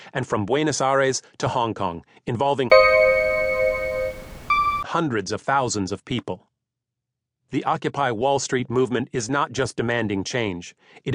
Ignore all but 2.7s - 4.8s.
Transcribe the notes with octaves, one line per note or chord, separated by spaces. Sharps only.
C5 D#5 C#7
D6